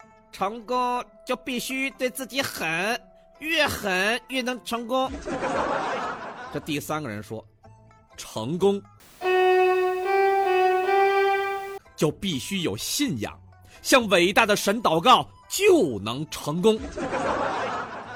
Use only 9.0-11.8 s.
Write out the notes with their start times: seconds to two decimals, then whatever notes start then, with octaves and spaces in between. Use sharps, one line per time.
9.22 F#4
10.04 G4
10.44 F#4
10.85 G4